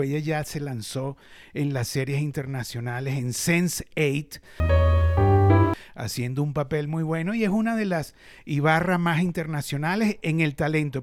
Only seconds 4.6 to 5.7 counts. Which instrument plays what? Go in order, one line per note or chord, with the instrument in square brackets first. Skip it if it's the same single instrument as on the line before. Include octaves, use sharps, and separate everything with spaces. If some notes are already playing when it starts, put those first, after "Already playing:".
Already playing: [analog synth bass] E2 [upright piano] D#5
[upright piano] C#5
[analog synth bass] G2 [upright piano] G4
[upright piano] E4